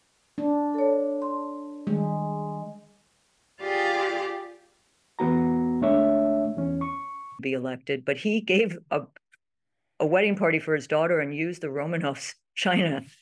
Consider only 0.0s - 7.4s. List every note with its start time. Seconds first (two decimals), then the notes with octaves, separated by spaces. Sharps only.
0.38 D4
0.74 A4 C#5
1.22 C6
1.87 D#3 G3 G#3
3.60 F4 G4 G#4 D5 F5
5.19 E2 B3 F#4 A#5
5.81 D2 G#3 A3 D4 C#5 E5
6.56 E2 C#4
6.81 C#6